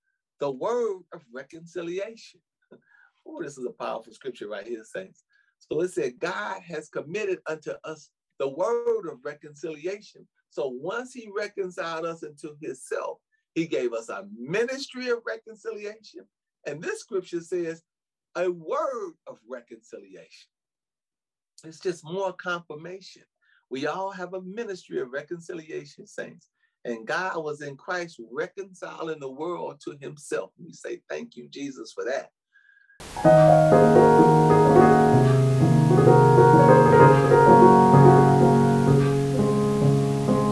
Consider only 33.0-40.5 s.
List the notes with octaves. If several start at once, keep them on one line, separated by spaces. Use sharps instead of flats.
G#5
D#3 D#5 F#5
C#5 F5
A#3 C#4 G#4 C5
F#4 A#4
D#3 G#4
G#4
A#3 C#4
F#4
G#4
C3
D#3 A#3 C#4
F#4
G#4
C3 F#4 A#4
F#4 A#4
D#3 A#3 C#4
C#5
G#4 C5
G#4
A#4
C#3 G#4 C5
G#4
F#4 A#4
F#3 A#3 C#4
F#4
C#3 G#4
F#4
G#4
F#3 A#3 C#4
C#3 G#4
C4
G#3
C#3
G#3 C4